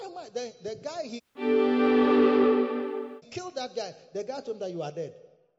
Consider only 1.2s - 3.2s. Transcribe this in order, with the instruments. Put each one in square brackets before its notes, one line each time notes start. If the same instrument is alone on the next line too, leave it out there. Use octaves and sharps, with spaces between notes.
[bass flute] B3 [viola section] D4 G4 A4